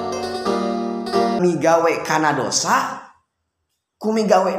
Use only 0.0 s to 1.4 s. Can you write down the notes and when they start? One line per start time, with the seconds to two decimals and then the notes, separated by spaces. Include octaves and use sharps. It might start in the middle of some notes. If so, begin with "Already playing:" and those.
Already playing: F#2 D3 F#3 A#3 D4
0.12 C5
0.23 F#4
0.35 F#4
0.45 A#2 G3 A#3 D#4
1.07 F#4
1.13 A#2 G3 A#3 G4